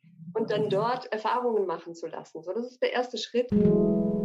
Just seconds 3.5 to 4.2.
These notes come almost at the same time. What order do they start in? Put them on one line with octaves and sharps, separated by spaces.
G#3 F#3 A3 E3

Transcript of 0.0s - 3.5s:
und dann dort Erfahrungen machen zu lassen. So, das ist der erste Schritt.